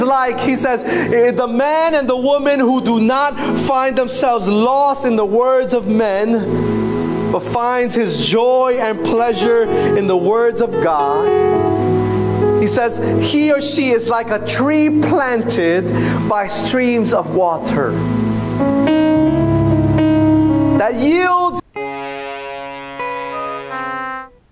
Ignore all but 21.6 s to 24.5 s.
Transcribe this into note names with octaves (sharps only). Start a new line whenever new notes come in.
C#3 G#4
B4
D#5
C4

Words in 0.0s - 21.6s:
like, he says, eh, the man and the woman who do not find themselves lost in the words of men, but finds his joy and pleasure in the words of God. He says, he or she is like a tree planted by streams of water that yields